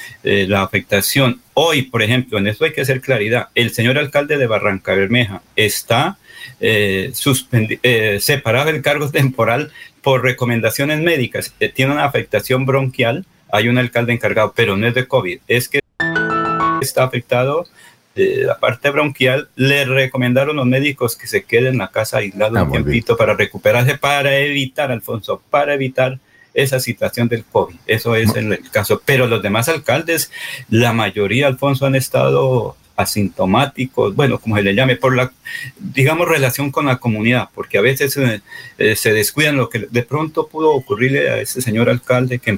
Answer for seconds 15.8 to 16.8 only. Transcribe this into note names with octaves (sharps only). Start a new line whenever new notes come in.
E3 A6
A3 F#6
E3 E6
E3 E6
E3 C#6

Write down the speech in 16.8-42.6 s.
está afectado la parte bronquial, le recomendaron los médicos que se quede en la casa aislado ah, un tiempito para recuperarse, para evitar, Alfonso, para evitar esa situación del COVID. Eso es el, caso. Pero los demás alcaldes, la mayoría, Alfonso, han estado asintomáticos, bueno, como se le llame, por la, digamos, relación con la comunidad, porque a veces eh, se descuidan lo que de pronto pudo ocurrirle a ese señor alcalde que en